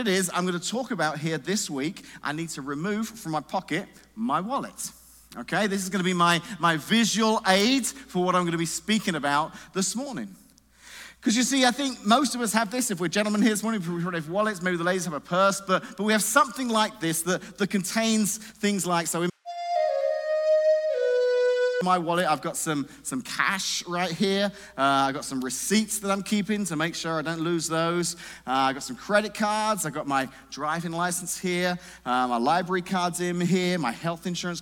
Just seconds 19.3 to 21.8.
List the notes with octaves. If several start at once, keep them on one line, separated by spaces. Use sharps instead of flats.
F5
D#5
C#5
D#5
C#5
B4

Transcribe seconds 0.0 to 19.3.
it is I'm going to talk about here this week, I need to remove from my pocket my wallet. Okay, this is going to be my, my visual aid for what I'm going to be speaking about this morning. Because you see, I think most of us have this. If we're gentlemen here this morning, we probably have wallets, maybe the ladies have a purse, but, but we have something like this that, that contains things like so in